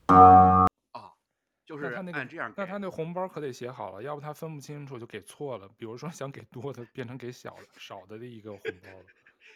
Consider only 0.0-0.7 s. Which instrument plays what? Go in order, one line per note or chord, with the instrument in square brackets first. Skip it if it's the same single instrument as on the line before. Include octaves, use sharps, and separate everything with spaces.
[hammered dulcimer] F#2